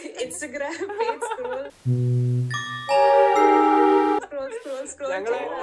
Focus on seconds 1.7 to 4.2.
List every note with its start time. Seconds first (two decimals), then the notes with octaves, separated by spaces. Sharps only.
1.85 B2
2.51 D6 A6 A#6
2.89 G4 A#4 C#5 G#5 A#5 F7
3.36 D#4 G#4 E6 C7